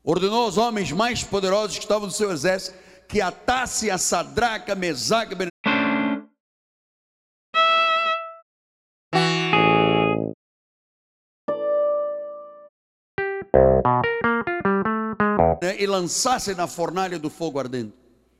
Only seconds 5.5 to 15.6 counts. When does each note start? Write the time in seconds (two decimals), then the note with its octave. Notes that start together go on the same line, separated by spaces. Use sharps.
5.66 A3 C#4 D4 C5
7.55 E5
9.13 E3 F#4
9.53 A1 G#4
11.48 D5
13.18 G4
13.54 C2
13.85 B2
14.04 A#4
14.24 A#3
14.47 F4
14.65 G3
14.85 A3
15.20 G#3
15.39 E2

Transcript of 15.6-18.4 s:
e lançassem na fornalha do fogo ardente.